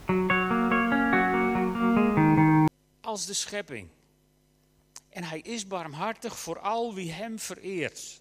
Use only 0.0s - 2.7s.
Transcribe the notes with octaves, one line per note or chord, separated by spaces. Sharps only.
F#3
F#3 C#5
A#3
A#3 C#5
C#4
F#3 F#4
A#3
F#3
A#3
G#3
D#3
D#3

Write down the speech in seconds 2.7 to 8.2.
als de schepping. En hij is barmhartig voor al wie hem vereert.